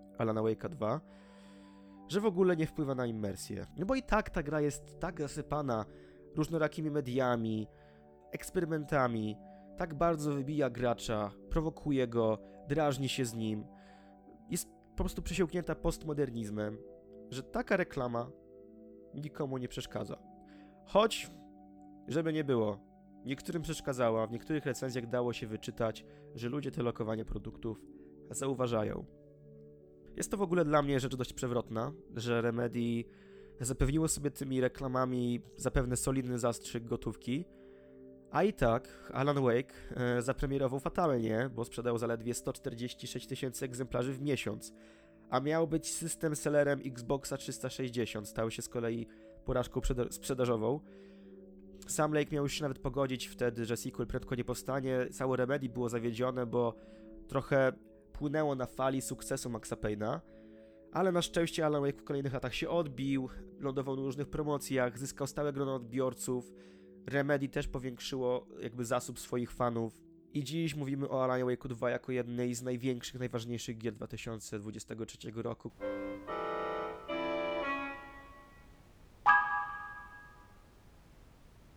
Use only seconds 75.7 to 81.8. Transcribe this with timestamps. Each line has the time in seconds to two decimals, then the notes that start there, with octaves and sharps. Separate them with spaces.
75.79 G2 C5
76.27 E3 F3 G3 C4 A4 D#5
77.09 F2 E4 D5
77.62 C#4
79.26 G#5 B5 D6 D#6 G#6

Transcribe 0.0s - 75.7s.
Alana Wake'a 2, że w ogóle nie wpływa na immersję. No bo i tak ta gra jest tak zasypana różnorakimi mediami, eksperymentami, tak bardzo wybija gracza, prowokuje go, drażni się z nim. Jest po prostu przesiąknięta postmodernizmem, że taka reklama nikomu nie przeszkadza. Choć, żeby nie było, niektórym przeszkadzała, w niektórych recenzjach dało się wyczytać, że ludzie te lokowanie produktów zauważają. Jest to w ogóle dla mnie rzecz dość przewrotna, że Remedy zapewniło sobie tymi reklamami zapewne solidny zastrzyk gotówki, a i tak Alan Wake e, zapremierował fatalnie, bo sprzedał zaledwie 146 tysięcy egzemplarzy w miesiąc, a miał być system sellerem Xboxa 360, stał się z kolei porażką sprzedażową. Sam Lake miał już się nawet pogodzić wtedy, że sequel prędko nie powstanie. Całe Remedy było zawiedzione, bo trochę płynęło na fali sukcesu Maxa Payne'a. Ale na szczęście Alan Wake w kolejnych latach się odbił, lądował na różnych promocjach, zyskał stałe grono odbiorców. Remedy też powiększyło jakby zasób swoich fanów. I dziś mówimy o Alan Wake 2 jako jednej z największych, najważniejszych gier 2023 roku,